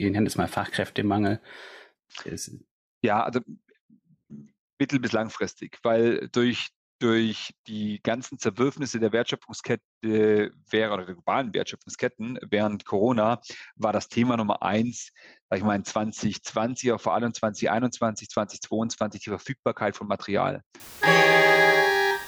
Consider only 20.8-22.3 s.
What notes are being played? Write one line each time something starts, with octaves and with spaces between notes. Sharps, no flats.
D#3 E3 G4 G#4 C#5 G#5 A#5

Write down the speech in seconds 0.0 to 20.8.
nenne das mal Fachkräftemangel. Ja, also mittel- bis langfristig, weil durch durch die ganzen Zerwürfnisse der Wertschöpfungskette während oder der globalen Wertschöpfungsketten während Corona war das Thema Nummer eins, sag ich mal, in 2020, aber vor allem 2021, 2022 die Verfügbarkeit von Material.